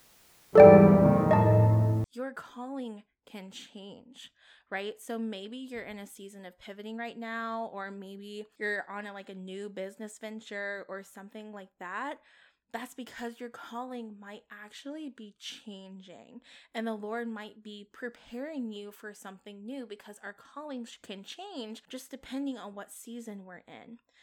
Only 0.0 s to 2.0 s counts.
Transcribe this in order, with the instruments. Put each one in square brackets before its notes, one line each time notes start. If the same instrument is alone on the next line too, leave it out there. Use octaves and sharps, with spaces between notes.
[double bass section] E2 G#2 G3 [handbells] A4 D5 G5
[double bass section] F2 A#2 D#3
[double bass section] A2 [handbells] D#5 A5